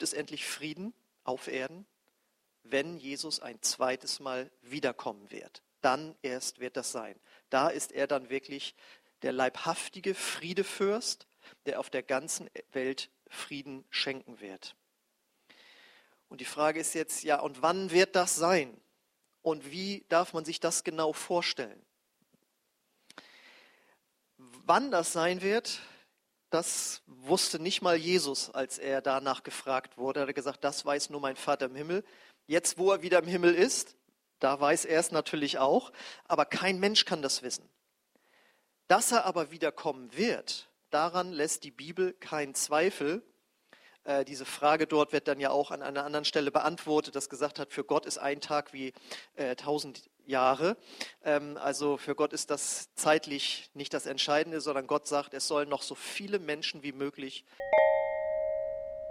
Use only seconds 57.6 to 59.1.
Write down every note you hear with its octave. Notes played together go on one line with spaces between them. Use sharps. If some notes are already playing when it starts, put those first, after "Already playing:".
Already playing: C#5
D#5
C#5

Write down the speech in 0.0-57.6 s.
es endlich Frieden auf Erden? Wenn Jesus ein zweites Mal wiederkommen wird. Dann erst wird das sein. Da ist er dann wirklich der leibhaftige Friedefürst, der auf der ganzen Welt Frieden schenken wird. Und die Frage ist jetzt, ja, und wann wird das sein? Und wie darf man sich das genau vorstellen? Wann das sein wird, das wusste nicht mal Jesus, als er danach gefragt wurde. Er hat gesagt, das weiß nur mein Vater im Himmel. Jetzt, wo er wieder im Himmel ist, da weiß er es natürlich auch, aber kein Mensch kann das wissen. Dass er aber wiederkommen wird, daran lässt die Bibel keinen Zweifel, äh, diese Frage dort wird dann ja auch an einer anderen Stelle beantwortet, das gesagt hat, für Gott ist ein Tag wie äh, tausend Jahre. Ähm, also für Gott ist das zeitlich nicht das Entscheidende, sondern Gott sagt, es sollen noch so viele Menschen wie möglich